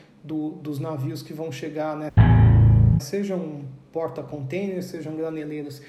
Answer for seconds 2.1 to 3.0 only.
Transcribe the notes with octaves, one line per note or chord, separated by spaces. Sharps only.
A1 E2 A2 C#3